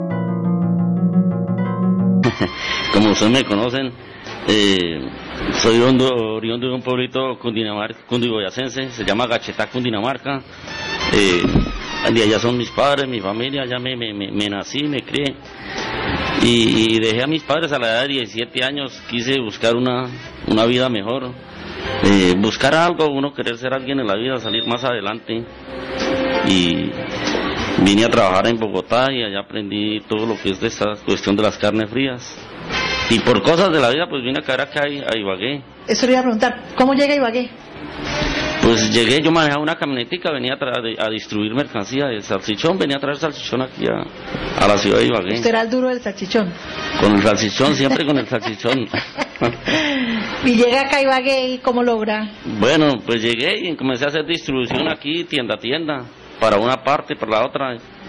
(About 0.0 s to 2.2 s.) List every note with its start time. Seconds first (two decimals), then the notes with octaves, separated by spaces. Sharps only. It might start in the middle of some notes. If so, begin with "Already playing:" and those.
Already playing: F3 C#4 E4
0.10 A#2 B4
0.28 F3
0.44 F3
0.62 A#2
0.79 A#2
0.96 F#3
1.13 F#3
1.31 A#2
1.47 A#2
1.58 B4
1.65 F#3 C5
1.82 F#3
1.99 A#2